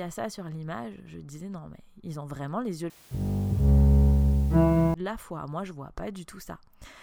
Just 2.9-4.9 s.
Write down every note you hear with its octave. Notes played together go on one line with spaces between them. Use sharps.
G1
C#2
E3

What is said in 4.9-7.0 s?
de la foi. Moi je vois pas du tout ça.